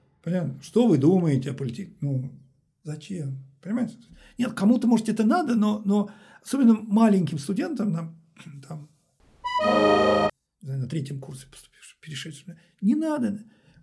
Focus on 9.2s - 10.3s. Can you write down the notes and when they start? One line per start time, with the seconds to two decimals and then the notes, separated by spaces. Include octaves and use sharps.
9.45 B5
9.60 D#2 G#2 D#5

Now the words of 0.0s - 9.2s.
Понятно? Что вы думаете о политике? Ну, зачем? Понимаете? Нет, кому-то, может, это надо, но, но особенно маленьким студентам, нам, там,